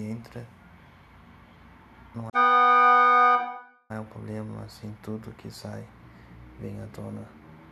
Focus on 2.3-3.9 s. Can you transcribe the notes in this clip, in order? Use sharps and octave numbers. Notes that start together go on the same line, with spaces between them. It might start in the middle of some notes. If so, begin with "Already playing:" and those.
B3 F#5 G5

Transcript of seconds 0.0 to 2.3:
entra não